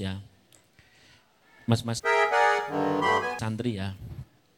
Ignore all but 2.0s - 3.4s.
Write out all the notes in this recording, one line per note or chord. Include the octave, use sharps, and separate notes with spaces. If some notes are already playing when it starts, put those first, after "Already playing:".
G#4 A#4 E5 G5
G#4 A#4 D5 F#5 G#5
G2 D3 D#3
G2 F#3 A3 G4 B5 C6
B3 G#5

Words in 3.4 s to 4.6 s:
santri ya